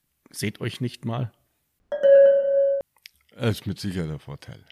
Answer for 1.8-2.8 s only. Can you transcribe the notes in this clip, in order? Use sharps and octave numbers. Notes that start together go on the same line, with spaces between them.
D5
C#5
C5
C#5